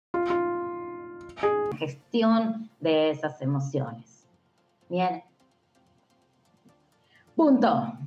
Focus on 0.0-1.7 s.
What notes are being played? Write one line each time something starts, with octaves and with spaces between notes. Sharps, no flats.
F4
F4
G#4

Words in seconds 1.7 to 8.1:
gestión de esas emociones. Bien. Punto